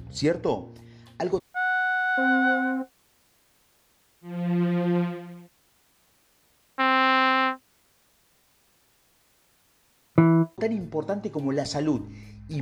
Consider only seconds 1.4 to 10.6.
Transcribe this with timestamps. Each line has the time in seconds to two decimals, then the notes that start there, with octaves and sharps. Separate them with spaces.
1.56 F#5
2.17 C4
4.21 F3
6.80 C4
10.18 E3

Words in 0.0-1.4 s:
¿cierto? Algo